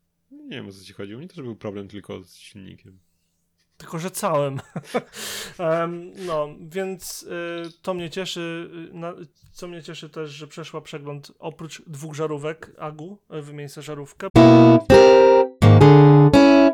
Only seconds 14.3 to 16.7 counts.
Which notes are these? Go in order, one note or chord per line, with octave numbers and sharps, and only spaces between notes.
B2 A#3 B3 E4
C4 G4 A#4
G#2 D#3 A#3
D3 G#4
C#4 E4